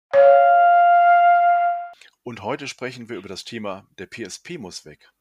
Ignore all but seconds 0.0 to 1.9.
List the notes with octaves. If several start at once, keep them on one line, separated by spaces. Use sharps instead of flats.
C#5 F5